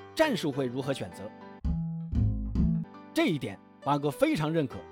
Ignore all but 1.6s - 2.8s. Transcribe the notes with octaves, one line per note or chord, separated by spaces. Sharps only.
E3
G#1 G#2
E3 A3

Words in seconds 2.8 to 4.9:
这一点，八哥非常认可